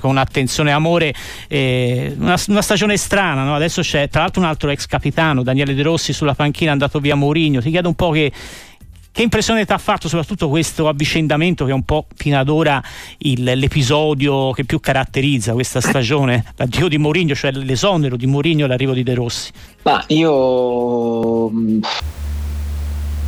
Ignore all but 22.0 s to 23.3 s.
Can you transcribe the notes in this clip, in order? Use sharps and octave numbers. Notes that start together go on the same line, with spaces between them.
D2